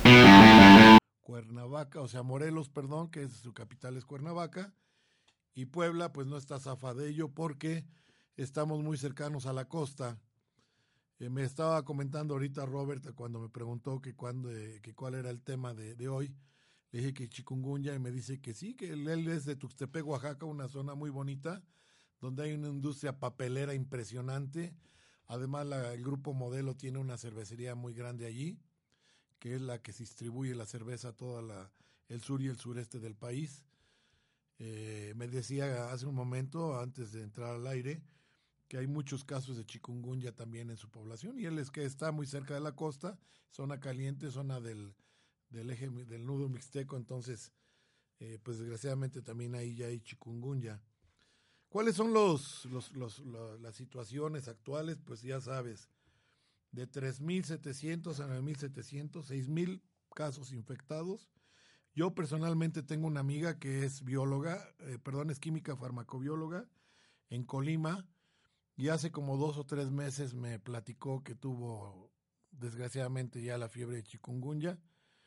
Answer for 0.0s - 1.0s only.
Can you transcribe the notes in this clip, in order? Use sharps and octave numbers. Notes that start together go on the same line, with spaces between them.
B2
G2
A2
G2
A2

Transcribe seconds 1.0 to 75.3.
Cuernavaca, o sea, Morelos, perdón, que es, su capital es Cuernavaca, y Puebla, pues no está zafa de ello porque estamos muy cercanos a la costa. Eh, me estaba comentando ahorita Robert cuando me preguntó que, cuando, eh, que cuál era el tema de, de, hoy. Le dije que chikungunya y me dice que sí, que él, es de Tuxtepec, Oaxaca, una zona muy bonita, donde hay una industria papelera impresionante. Además, el grupo Modelo tiene una cervecería muy grande allí que es la que distribuye la cerveza a todo el sur y el sureste del país. Eh, me decía hace un momento, antes de entrar al aire, que hay muchos casos de chikungunya también en su población y él es que está muy cerca de la costa, zona caliente, zona del, del eje del nudo mixteco, entonces, eh, pues desgraciadamente también ahí ya hay chikungunya. ¿Cuáles son los, los, los, las situaciones actuales? Pues ya sabes, de 3.700 a 9.700, 6.000 casos infectados. Yo personalmente tengo una amiga que es bióloga, eh, perdón, es química farmacobióloga en Colima y hace como dos o tres meses me platicó que tuvo desgraciadamente ya la fiebre de chikungunya